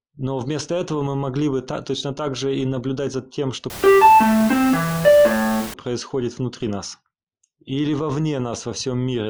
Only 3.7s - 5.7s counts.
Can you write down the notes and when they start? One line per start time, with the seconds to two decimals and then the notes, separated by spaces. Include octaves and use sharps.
3.84 G4
4.01 A5
4.20 A3
4.50 C4
4.73 E3
5.05 D5
5.25 A2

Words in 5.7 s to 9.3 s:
происходит внутри нас. Или вовне нас во всем мире.